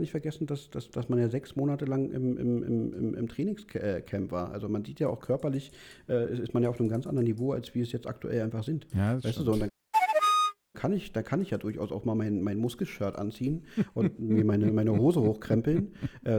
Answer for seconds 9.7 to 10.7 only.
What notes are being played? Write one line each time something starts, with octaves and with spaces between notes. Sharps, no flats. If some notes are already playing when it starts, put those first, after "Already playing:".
A5
F#5
A5
D#5
D#6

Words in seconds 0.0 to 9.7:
nicht vergessen, dass, dass, dass man ja sechs Monate lang im, im, im, im, Trainingscamp war. Also man sieht ja auch körperlich, äh, ist man ja auf einem ganz anderen Niveau, als wir es jetzt aktuell einfach sind. ja, das Weißt du stimmt. so, und dann